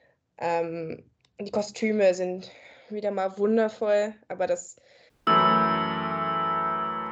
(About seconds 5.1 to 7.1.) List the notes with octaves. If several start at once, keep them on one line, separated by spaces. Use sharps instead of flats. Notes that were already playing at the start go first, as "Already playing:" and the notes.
F#2 E3 A3 E4 E6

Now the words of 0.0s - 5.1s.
Ähm, die Kostüme sind wieder mal wundervoll, aber das